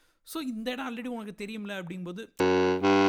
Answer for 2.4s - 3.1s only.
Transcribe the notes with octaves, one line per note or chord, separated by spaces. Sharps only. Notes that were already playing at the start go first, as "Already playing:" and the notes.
Already playing: F#2
G2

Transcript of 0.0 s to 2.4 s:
ஸோ இந்த இடம் ஆல்ரெடி உனக்கு தெரியும்ல அப்படிங்கும்போது